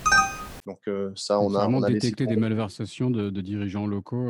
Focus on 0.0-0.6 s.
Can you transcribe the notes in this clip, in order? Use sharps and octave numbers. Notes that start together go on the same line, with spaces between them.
D#6
G5
D#6